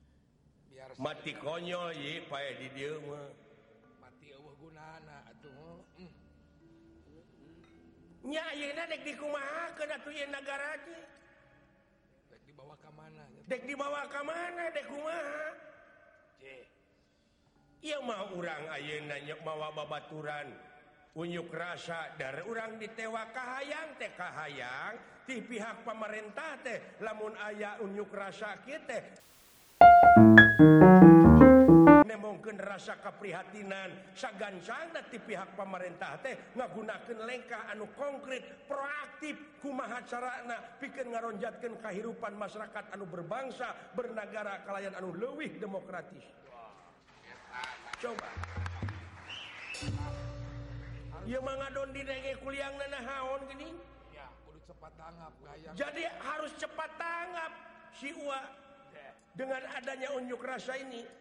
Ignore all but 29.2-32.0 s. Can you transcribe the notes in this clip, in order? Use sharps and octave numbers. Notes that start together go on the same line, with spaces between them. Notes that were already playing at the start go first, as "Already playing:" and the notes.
F5
F5
A2
G#6
D#3
F#3
E3
D#2
C4
E3
D4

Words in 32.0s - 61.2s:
nemongken rasa keprihatinan sagan ti di pihak pemerintah teh ngagunakeun lengkah anu konkret proaktif kumaha carana pikir ngaronjatkan kehidupan masyarakat anu berbangsa bernagara kalayan anu lewih demokratis. Coba. Don kuliah naon gini. Ya, cepat tanggap gaya. jadi harus cepat tanggap siwa dengan adanya unjuk rasa ini.